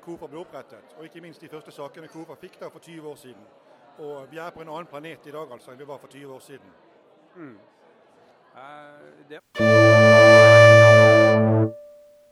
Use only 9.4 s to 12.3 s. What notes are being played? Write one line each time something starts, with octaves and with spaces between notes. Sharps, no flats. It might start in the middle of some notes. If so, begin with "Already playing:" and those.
A2 D5